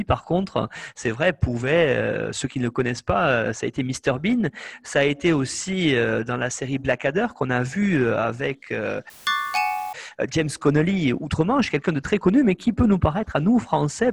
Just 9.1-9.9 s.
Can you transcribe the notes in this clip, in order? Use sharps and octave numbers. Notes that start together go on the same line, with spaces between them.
C#6 D6 F#6 A6 C7
F#5 G#5 C#7 E7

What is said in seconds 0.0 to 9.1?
par contre, c'est vrai, pouvait, euh, ceux qui ne connaissent pas, ça a été Mr Bean, ça a été aussi dans la série Blackadder qu'on a vu avec